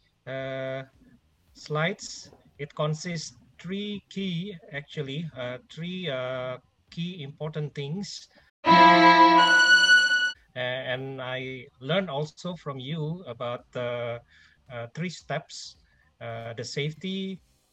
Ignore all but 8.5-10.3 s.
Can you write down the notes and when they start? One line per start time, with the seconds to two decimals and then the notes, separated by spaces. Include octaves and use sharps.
8.66 F3 E4
9.39 F#6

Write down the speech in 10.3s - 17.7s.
and I learned also from you about the three steps: the safety,